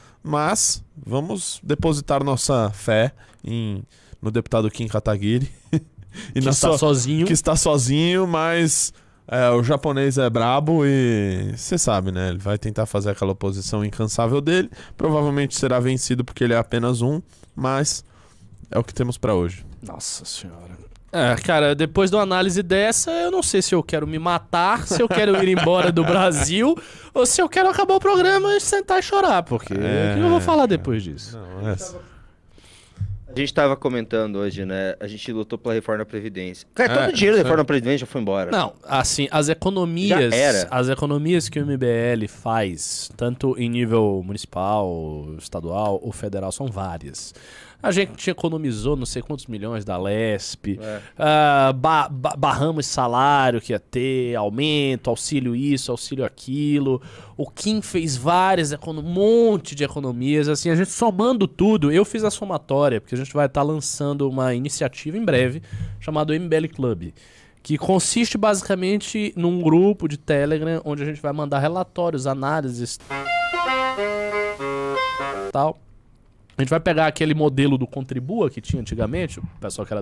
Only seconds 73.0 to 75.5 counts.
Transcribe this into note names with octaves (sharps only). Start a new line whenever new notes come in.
C#3
F5
F4
C4
G#3
G#3
C#3
C5
C#3
G2